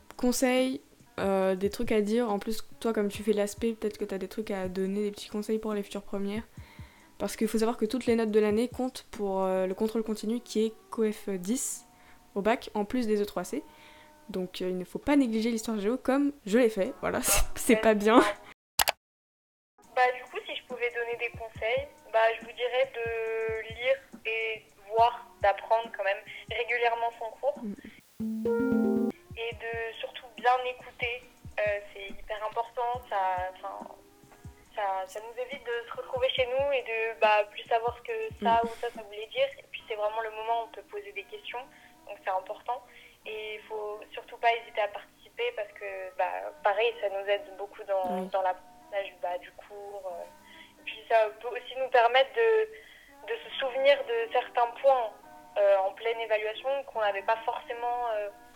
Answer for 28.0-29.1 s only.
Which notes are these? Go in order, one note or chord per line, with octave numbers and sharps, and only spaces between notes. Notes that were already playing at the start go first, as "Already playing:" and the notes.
A3
A#4
C4
A3
G4
B3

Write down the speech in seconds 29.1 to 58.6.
et de surtout bien écouter. Euh, c'est hyper important. Ça, ça, ça nous évite de se retrouver chez nous et de bah, plus savoir ce que ça ou ça, ça voulait dire. Et puis, c'est vraiment le moment où on peut poser des questions. Donc, c'est important. Et il faut surtout pas hésiter à participer parce que, bah, pareil, ça nous aide beaucoup dans, Oui. dans l'apprentissage bah, du cours. euh, et puis ça peut aussi nous permettre de, de se souvenir de certains points euh, en pleine évaluation qu'on n'avait pas forcément euh,